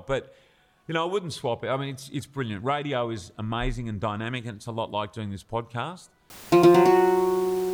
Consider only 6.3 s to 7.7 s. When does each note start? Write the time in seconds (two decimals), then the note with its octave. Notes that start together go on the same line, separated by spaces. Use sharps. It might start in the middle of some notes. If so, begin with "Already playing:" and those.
6.52 F3
6.63 F3
6.74 F#3
6.86 F#4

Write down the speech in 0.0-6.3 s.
But you know, I wouldn't swap it. I mean, it's it's brilliant. Radio is amazing and dynamic, and it's a lot like doing this podcast.